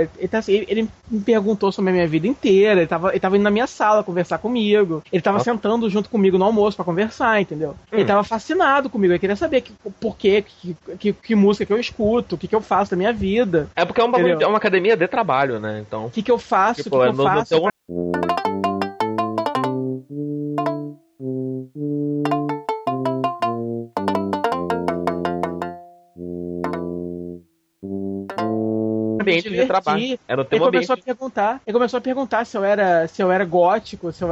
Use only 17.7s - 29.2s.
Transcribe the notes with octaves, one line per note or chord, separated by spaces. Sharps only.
F2
D4
E4
F4
G4
G2 A4
F4
G4
A2 A4
F4
E4
D4
C3 C4
D4
D3
F4
E4
C3
D3
G4
F4
A4
A4
C3 F4
E4
F4
A#2 F4
G2 D4
D4
E4
D4
A#3
F2 C4
A#3
E3
E3
F3
E3
F3
F2
D3
E3
G2
G3
A2 F3